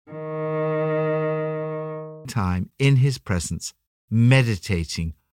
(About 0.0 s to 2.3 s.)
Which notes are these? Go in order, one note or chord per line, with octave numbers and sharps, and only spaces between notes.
D#3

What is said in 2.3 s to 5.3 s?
time in His presence, meditating